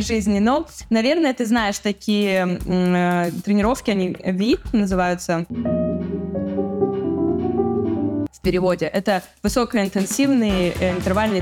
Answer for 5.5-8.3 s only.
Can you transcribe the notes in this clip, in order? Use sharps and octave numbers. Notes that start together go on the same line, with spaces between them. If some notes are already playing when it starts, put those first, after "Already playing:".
Already playing: E2 A#2
F3 D#5
G3
G3
G2 C#5
G3 G4
G#4
C3 G4
F2 E4
E4
A#2 F4
F#4
A#2
G4
G#2 G#4
E4
G#2 D4
D4